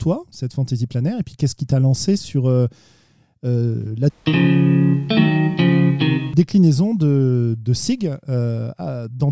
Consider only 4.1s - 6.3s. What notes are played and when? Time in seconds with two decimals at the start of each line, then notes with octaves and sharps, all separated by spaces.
4.27 D#3
4.33 C#3 F3
5.10 A3
5.17 D#3 F#3
5.59 C#3 F3
6.01 C3 D#3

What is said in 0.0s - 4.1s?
toi cette fantaisie planaire et puis qu'est-ce qui t'a lancé sur la